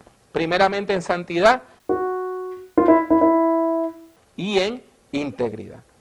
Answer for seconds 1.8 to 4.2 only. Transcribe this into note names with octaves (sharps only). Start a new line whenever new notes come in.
F#4
F4
E4
E4
E4